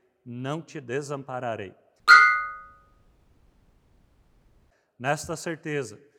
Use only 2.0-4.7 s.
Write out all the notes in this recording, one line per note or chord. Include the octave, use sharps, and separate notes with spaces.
D#6 F6 F#6 B6 C7